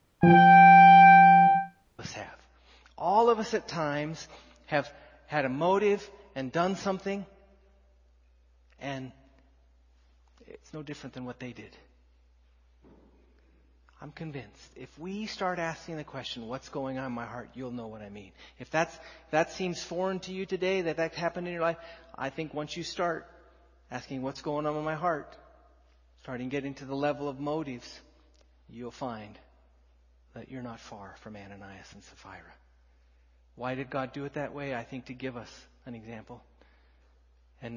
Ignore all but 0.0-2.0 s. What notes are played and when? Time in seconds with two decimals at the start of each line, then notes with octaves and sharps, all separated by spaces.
0.23 F3 G5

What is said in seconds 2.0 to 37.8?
us have. All of us at times have had a motive and done something, and it's no different than what they did. I'm convinced. If we start asking the question, what's going on in my heart, you'll know what I mean. If that's, that seems foreign to you today, that that happened in your life, I think once you start asking what's going on in my heart, starting getting to the level of motives, you'll find that you're not far from Ananias and Sapphira. Why did God do it that way? I think to give us an example and